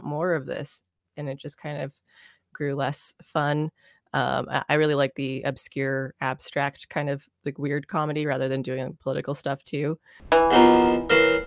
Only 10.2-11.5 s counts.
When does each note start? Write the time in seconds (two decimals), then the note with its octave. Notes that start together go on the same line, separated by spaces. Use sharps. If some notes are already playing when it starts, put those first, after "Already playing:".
10.32 E3
10.51 D#2 B2 F3 F#5 A#5
11.10 E3 F#3 A#3 F6 C7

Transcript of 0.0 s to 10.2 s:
more of this and it just kind of grew less fun um i really like the obscure abstract kind of like weird comedy rather than doing like, political stuff too